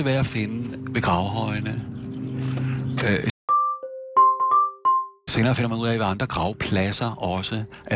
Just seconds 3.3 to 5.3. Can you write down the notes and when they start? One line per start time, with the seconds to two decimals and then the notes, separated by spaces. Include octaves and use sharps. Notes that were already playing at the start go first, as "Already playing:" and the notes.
3.49 C5 D6
3.83 C5
4.16 G4 C6
4.40 C6
4.51 G4 D6
4.85 G4 C6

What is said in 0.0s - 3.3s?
være at finde ved gravhøjene. Øh,